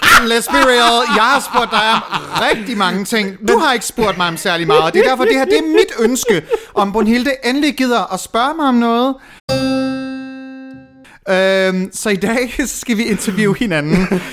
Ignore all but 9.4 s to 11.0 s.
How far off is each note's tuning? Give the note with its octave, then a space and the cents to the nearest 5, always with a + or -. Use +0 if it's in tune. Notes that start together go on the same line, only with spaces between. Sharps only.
C4 +15